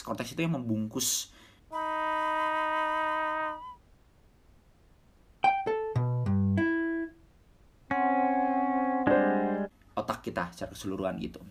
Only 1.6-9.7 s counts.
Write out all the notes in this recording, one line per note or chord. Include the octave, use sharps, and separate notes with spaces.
D#4 B5
G5
A4
B2
G2
E4
C4 C#4 F#5 C6
G3 G#3 D4 C5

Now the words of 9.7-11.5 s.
otak kita secara keseluruhan gitu.